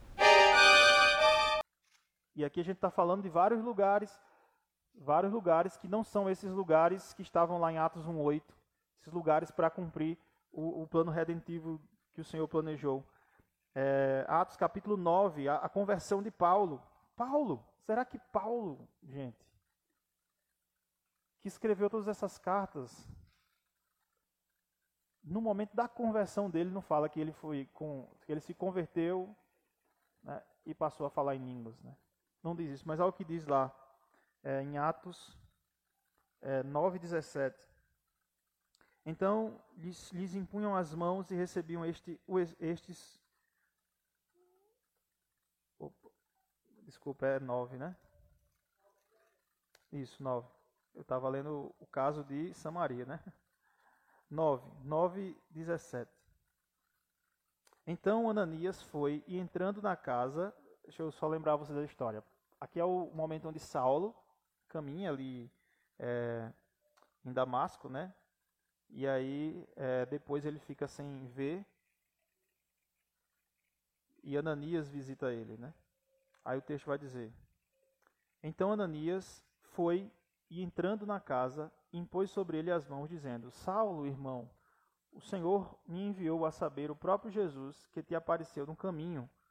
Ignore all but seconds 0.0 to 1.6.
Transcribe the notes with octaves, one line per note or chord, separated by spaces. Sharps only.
G4 G#4 D5 D#5 A#5
D5 G5 D6 D#6 F#6 G6
D#5 A5 D6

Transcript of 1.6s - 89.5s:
E aqui a gente está falando de vários lugares, vários lugares que não são esses lugares que estavam lá em Atos 1,8, esses lugares para cumprir o, o plano redentivo que o Senhor planejou é, Atos capítulo 9, a, a conversão de Paulo. Paulo, será que Paulo, gente, que escreveu todas essas cartas, no momento da conversão dele, não fala que ele foi com, que ele se converteu né, e passou a falar em línguas, né? Não diz isso, mas olha o que diz lá é, em Atos é, 9:17. Então lhes, lhes impunham as mãos e recebiam este, estes Desculpa, é 9, né? Isso, 9. Eu estava lendo o caso de Samaria, né? 9, 9, 17. Então Ananias foi e entrando na casa, deixa eu só lembrar vocês da história. Aqui é o momento onde Saulo caminha ali é, em Damasco, né? E aí é, depois ele fica sem ver e Ananias visita ele, né? Aí o texto vai dizer: Então Ananias foi e entrando na casa, impôs sobre ele as mãos, dizendo: Saulo, irmão, o Senhor me enviou a saber o próprio Jesus que te apareceu no caminho